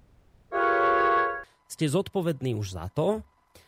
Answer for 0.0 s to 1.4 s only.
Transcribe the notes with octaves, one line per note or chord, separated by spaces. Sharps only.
F4 G4 G#4 A#4 B4 C#5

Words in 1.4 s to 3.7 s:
ste zodpovední už za to,